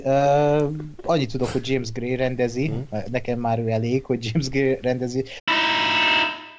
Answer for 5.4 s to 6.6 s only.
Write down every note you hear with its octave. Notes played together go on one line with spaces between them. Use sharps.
D#4 E4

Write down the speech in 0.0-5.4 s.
Uh, annyit tudok, hogy James Gray rendezi. Mm. Nekem már ő elég, hogy James Gray rendezi.